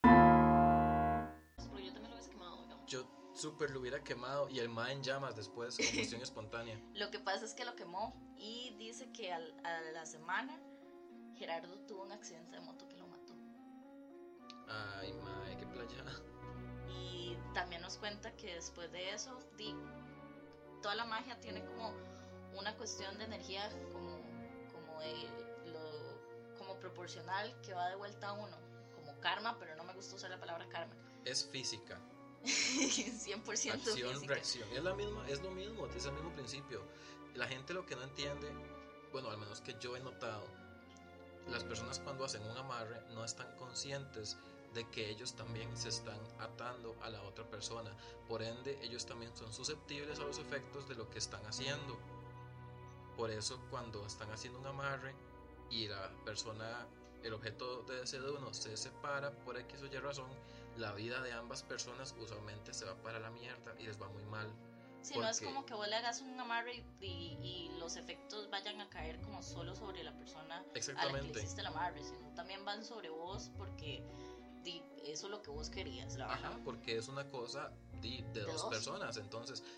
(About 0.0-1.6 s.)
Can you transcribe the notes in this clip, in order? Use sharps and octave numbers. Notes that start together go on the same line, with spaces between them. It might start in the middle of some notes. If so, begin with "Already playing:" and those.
D#2 A#3 F4 A4 B5 A6